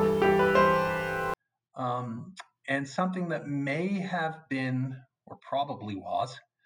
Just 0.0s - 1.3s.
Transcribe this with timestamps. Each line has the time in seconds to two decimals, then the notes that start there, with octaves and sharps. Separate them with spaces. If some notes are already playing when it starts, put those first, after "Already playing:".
Already playing: G2 E3 G3 A4
0.22 G2 E3 G3 G4
0.39 B4
0.55 E3 G3 C5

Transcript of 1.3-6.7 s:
um, and something that may have been or probably was